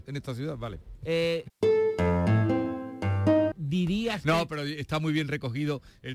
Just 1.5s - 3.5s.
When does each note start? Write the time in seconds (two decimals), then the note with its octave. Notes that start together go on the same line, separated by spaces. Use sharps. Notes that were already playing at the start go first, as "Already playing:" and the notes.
1.63 A4
1.98 F2
2.27 A2
2.49 C4
3.02 G2
3.27 D#4